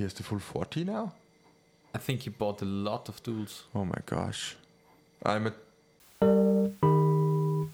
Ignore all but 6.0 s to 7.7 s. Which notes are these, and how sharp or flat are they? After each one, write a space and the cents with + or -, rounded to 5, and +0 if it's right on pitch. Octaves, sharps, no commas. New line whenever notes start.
G3 +0 A#4 -45 D5 +30
D#3 -15 G4 +35 B5 +0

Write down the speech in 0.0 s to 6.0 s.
has the full forty now. I think he bought a lot of tools. Oh my gosh, I'm at